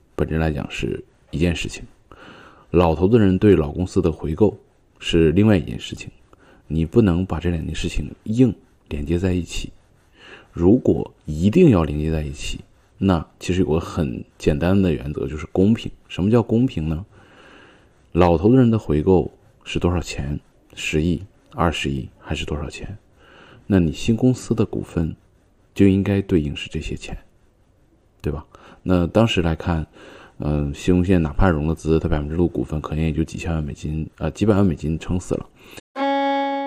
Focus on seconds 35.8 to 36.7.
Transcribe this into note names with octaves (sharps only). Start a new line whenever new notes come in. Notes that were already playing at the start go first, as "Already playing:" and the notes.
C#4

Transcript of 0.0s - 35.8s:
本质来讲是一件事情；老投资人对老公司的回购是另外一件事情。你不能把这两件事情硬连接在一起。如果一定要连接在一起，那其实有个很简单的原则，就是公平。什么叫公平呢？老投资人的回购是多少钱？十亿、二十亿还是多少钱？那你新公司的股份就应该对应是这些钱，对吧？那当时来看，嗯，西红线哪怕融了资，它百分之六股份可能也就几千万美金，呃，几百万美金撑死了。